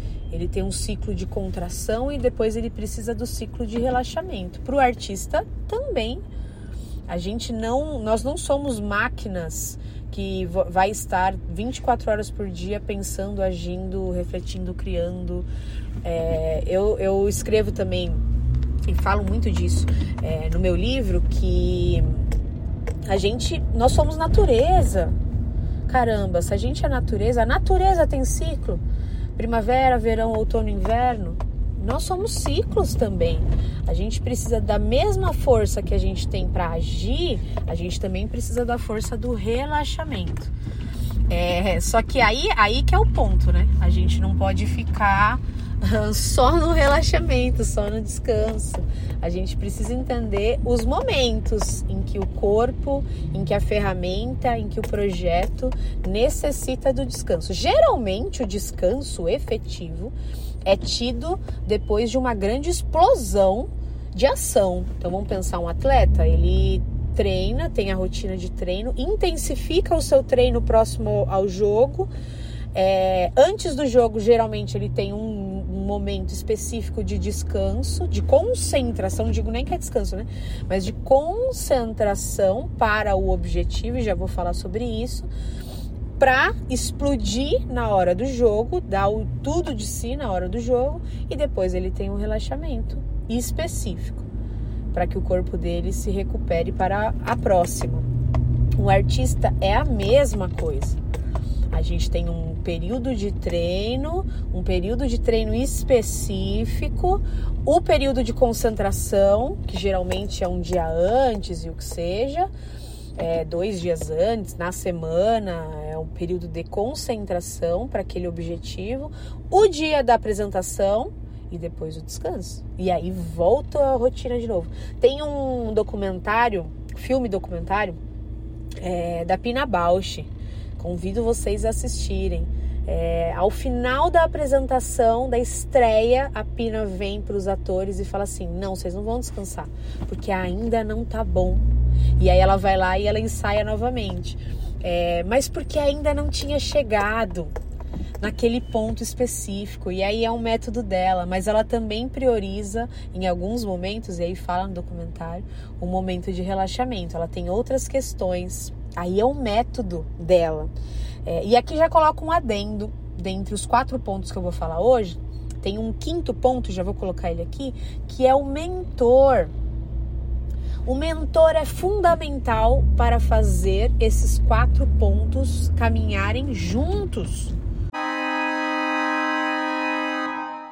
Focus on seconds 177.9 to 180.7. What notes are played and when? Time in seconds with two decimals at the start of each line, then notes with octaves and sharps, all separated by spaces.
177.94 C4 D#4 G#5 B5 D#6